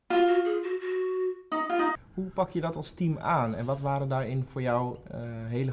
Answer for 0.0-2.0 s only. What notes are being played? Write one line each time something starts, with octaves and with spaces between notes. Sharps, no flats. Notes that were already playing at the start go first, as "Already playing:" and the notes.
F4 F#4
F#4
G#4
F#4
F#4
D#4
F4
D#4